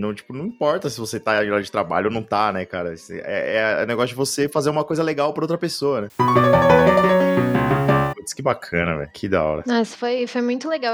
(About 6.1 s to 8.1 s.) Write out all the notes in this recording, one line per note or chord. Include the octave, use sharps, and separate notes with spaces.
B2 B5
C#6
B2 D5
C#5
E2 D5
C#5
E2 B4
C#5
F#3 D5
D5
F#3
C#5
C#4
B2
C#2
C#3
C#2 D5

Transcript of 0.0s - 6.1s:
Não, tipo, não importa se você tá hora de trabalho ou não tá, né, cara? É, é negócio de você fazer uma coisa legal pra outra pessoa, né?